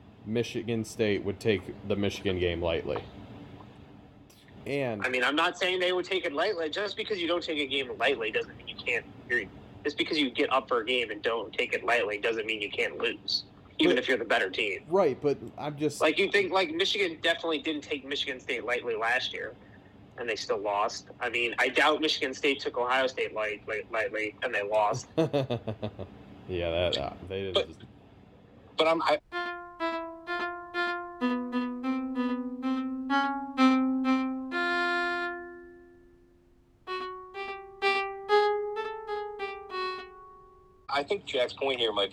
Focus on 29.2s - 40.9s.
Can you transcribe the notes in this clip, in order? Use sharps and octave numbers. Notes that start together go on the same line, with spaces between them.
F4
E4
F4
F4
B3
B3
C4
B3
C4
C#4
C4
C4
F4
F#4
G4
G4
G#4
A4
G#4
G4
F#4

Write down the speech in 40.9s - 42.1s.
I think Jack's point here might